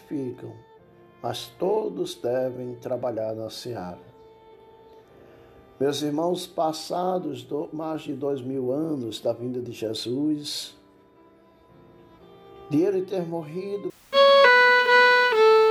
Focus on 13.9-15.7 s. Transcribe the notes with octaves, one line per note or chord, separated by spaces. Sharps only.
C#5
B4
B4
A4